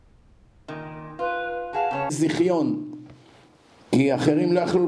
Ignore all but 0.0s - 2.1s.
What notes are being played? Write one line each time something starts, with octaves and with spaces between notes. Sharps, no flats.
A#2 D#3
F4 B4
F#4 G#4 F5 A5
C#3 C#4 C#5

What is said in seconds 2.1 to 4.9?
זיכיון. כי אחרים לא יכלו